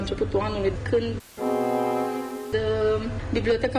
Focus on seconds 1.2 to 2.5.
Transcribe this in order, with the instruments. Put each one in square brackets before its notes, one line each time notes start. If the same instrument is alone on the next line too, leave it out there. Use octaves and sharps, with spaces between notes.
[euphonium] B2 [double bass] C4 [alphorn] G#4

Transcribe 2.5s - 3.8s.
uh, Biblioteca